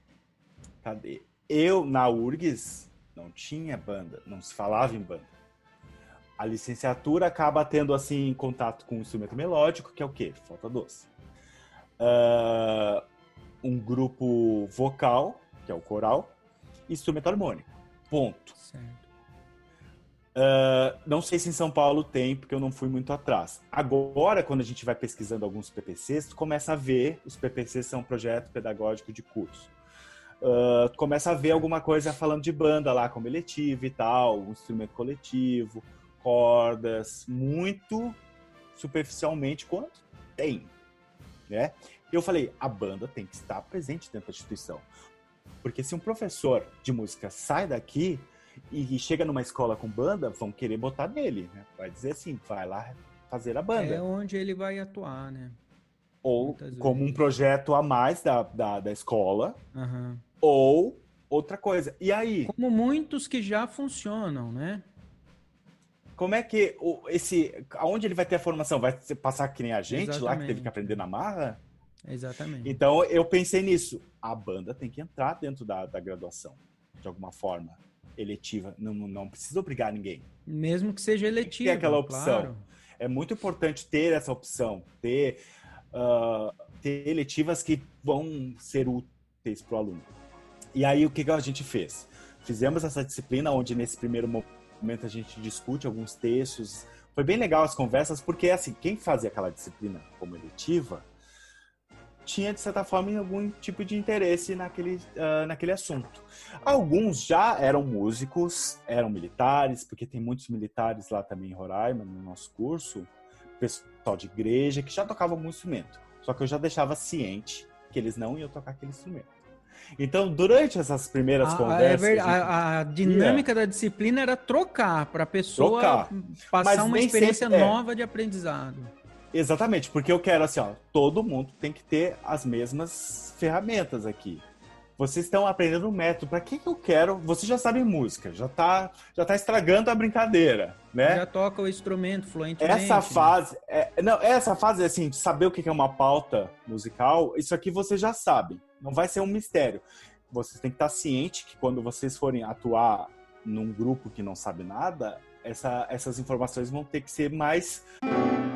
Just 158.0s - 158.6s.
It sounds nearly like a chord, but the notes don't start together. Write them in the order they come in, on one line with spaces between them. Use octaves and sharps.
C4 A3 B2 D4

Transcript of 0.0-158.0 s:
Cadê? Eu, na URGS, não tinha banda, não se falava em banda. A licenciatura acaba tendo assim contato com o instrumento melódico, que é o quê? Flauta doce. Uh, um grupo vocal, que é o coral, e instrumento harmônico. Ponto. Uh, não sei se em São Paulo tem, porque eu não fui muito atrás. Agora, quando a gente vai pesquisando alguns PPCs, tu começa a ver, os PPCs são um projeto pedagógico de curso uh, começa a ver alguma coisa falando de banda lá, como eletiva e tal, um instrumento coletivo, cordas, muito superficialmente quanto tem, né? Eu falei, a banda tem que estar presente dentro da instituição. Porque se um professor de música sai daqui e chega numa escola com banda, vão querer botar nele, né? Vai dizer assim, vai lá fazer a banda. É onde ele vai atuar, né? Ou como um projeto a mais da, da, da escola, uhum. Ou outra coisa. E aí? Como muitos que já funcionam, né? Como é que o, esse. Aonde ele vai ter a formação? Vai passar que nem a gente Exatamente. lá que teve que aprender na marra? Exatamente. Então eu pensei nisso. A banda tem que entrar dentro da, da graduação, de alguma forma. Eletiva. Não, não precisa obrigar ninguém. Mesmo que seja eletiva. Tem aquela opção. Claro. É muito importante ter essa opção, ter, uh, ter eletivas que vão ser úteis para o aluno. E aí o que, que a gente fez? Fizemos essa disciplina onde nesse primeiro momento a gente discute alguns textos. Foi bem legal as conversas, porque assim, quem fazia aquela disciplina como eletiva tinha, de certa forma, algum tipo de interesse naquele, uh, naquele assunto. Alguns já eram músicos, eram militares, porque tem muitos militares lá também em Roraima, no nosso curso, pessoal de igreja, que já tocavam algum instrumento. Só que eu já deixava ciente que eles não iam tocar aquele instrumento. Então, durante essas primeiras a, conversas. É a, a, dinâmica da disciplina era trocar para a pessoa trocar. passar Mas uma experiência sempre, é. nova é. de aprendizado. Exatamente, porque eu quero assim, ó, todo mundo tem que ter as mesmas ferramentas aqui. Vocês estão aprendendo o método. Para que, que eu quero? Você já sabe música, já está já tá estragando a brincadeira, né? Já toca o instrumento fluentemente. Essa né? fase, é, não, essa fase assim, de saber o que é uma pauta musical, isso aqui você já sabe. Não vai ser um mistério. Vocês têm que estar ciente que quando vocês forem atuar num grupo que não sabe nada, essa, essas informações vão ter que ser mais